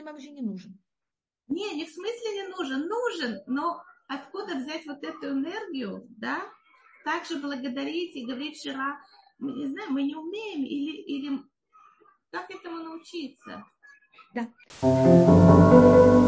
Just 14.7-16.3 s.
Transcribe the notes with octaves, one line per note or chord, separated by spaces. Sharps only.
C3
F3
G1
G1
B3
B3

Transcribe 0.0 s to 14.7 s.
нам уже не нужен. Не, не в смысле не нужен, нужен, но откуда взять вот эту энергию, да, также благодарить и говорить вчера, мы не знаем, мы не умеем или, или как этому научиться? Да.